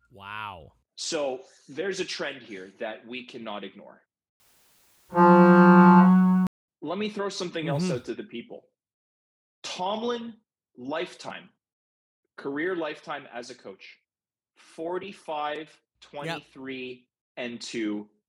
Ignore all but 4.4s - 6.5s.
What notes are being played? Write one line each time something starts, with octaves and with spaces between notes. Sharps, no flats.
F3 F#3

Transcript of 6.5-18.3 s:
Let me throw something else Mhm. out to the people. Tomlin, lifetime, career lifetime as a coach, 45 23 and 2